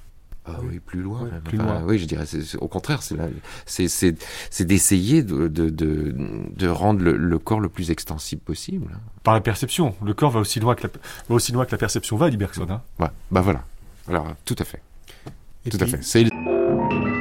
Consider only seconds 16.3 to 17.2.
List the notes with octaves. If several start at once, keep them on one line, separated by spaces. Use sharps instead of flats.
E2 A5 D#7
F4 G4 C5 E5 F5
D#1 C#2 A#2
B1 A#5
E2 G#2 D#4 D6 E7
E6 B6